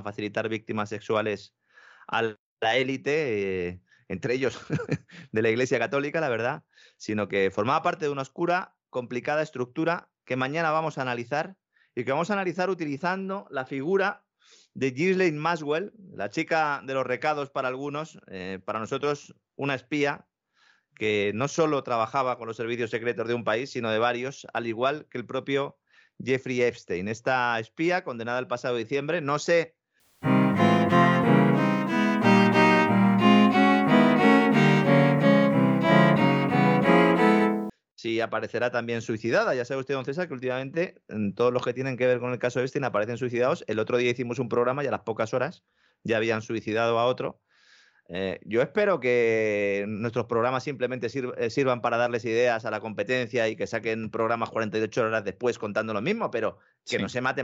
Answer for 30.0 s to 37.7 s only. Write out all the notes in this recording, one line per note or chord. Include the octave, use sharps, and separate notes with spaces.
C3 D#3 G3
A2 E3 G#3 C4 F4
C3 F3 A3 C4 F4
C#3 E3 G3 A#3
G3 C4 D#4
G#3 B3 E4
A#2 G3 A#3 D#4 G4
F#3 A#3 D#4 G4
A#2 G3 A#3
G#3 C4 F4
G#3 C#4 F#4
D#3 G#3 B3 E4
A3 C#4 F#4 A#4
D3 G3 A#3 D#4 G4
D3 F#3 A#3 C#4
F3 G#3 C#4
C3 E3 G3
D3 F3 G#3 C#4 E4
C#3 F#3 A#3 D#4
C#3 E3 G3 B3
F3 A#3 C#4 E4 G#4
G#3 B3 E4 A4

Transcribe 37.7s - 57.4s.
si aparecerá también suicidada. Ya sabe usted, don César, que últimamente en todos los que tienen que ver con el caso Epstein aparecen suicidados. El otro día hicimos un programa y a las pocas horas ya habían suicidado a otro. Eh, yo espero que nuestros programas simplemente eh, sirvan para darles ideas a la competencia y que saquen programas 48 horas después contando lo mismo, pero que no se mate